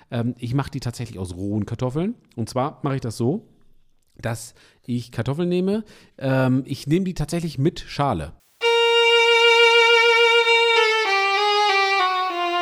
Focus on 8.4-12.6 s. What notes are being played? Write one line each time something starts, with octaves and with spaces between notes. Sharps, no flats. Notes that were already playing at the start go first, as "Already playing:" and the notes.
A#4
A#4
A4
G4
G#4
G4
F#4
F4